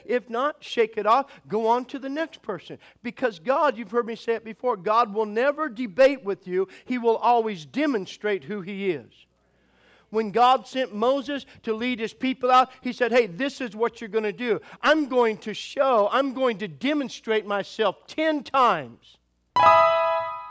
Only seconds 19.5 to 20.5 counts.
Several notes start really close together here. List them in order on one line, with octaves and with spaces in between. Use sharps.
B5 G#5 E5 D#6